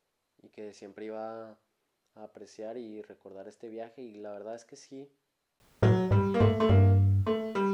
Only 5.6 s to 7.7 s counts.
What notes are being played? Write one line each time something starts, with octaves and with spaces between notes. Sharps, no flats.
A2 F#3
G#2 G3
A#3
G#2 A3
A3
G2 A#3
A3
G3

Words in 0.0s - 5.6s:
y que siempre iba a apreciar y recordar este viaje. Y la verdad es que sí